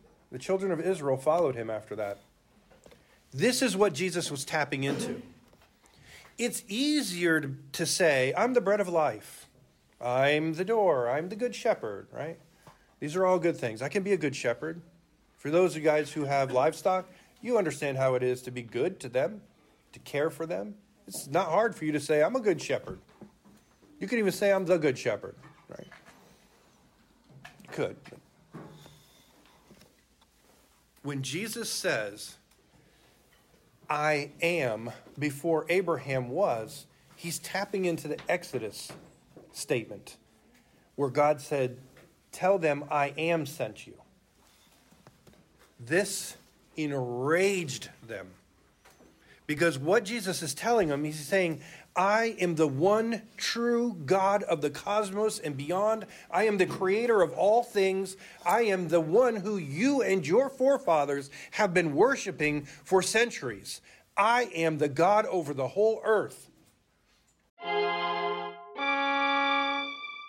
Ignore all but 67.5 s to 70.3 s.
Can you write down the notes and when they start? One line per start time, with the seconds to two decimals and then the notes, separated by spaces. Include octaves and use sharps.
67.65 F3 G#4 F5 C6
68.79 C#4 D6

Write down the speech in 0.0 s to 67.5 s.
the children of Israel followed him after that. This is what Jesus was tapping into. It's easier to, say, I'm the bread of life. I'm the door. I'm the good shepherd, right? These are all good things. I can be a good shepherd. For those of you guys who have livestock, you understand how it is to be good to them, to care for them. It's not hard for you to say, I'm a good shepherd. You could even say, I'm the good shepherd, right? You could. When Jesus says, I am before Abraham was, he's tapping into the Exodus statement where God said, Tell them I am sent you. This enraged them. Because what Jesus is telling them, he's saying, I am the one true God of the cosmos and beyond. I am the creator of all things. I am the one who you and your forefathers have been worshiping for centuries. I am the God over the whole earth.